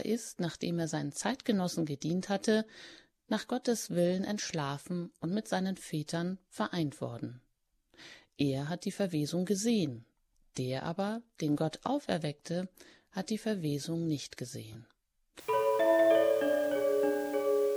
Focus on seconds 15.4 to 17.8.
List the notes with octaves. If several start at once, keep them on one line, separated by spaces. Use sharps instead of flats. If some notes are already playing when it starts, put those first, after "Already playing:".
A4 C#5 B5
E4 E5
E5
A4 C#5 D5
D4 D5
G#4 C#5
D4
G#4 C#5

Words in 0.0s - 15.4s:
ist, nachdem er seinen Zeitgenossen gedient hatte, nach Gottes Willen entschlafen und mit seinen Vätern vereint worden. Er hat die Verwesung gesehen, der aber, den Gott auferweckte, hat die Verwesung nicht gesehen.